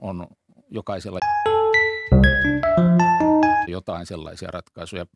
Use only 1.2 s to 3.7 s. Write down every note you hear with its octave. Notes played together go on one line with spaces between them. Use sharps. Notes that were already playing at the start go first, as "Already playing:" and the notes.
G#5
A4
B6
C2
G#6
D4
E5
F3
A5
D#4
G#5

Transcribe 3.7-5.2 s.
jotain sellaisia ratkaisuja